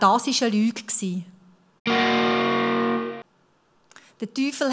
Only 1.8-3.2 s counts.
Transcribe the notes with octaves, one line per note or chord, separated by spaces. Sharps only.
A#3 F#4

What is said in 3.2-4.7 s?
Der Teufel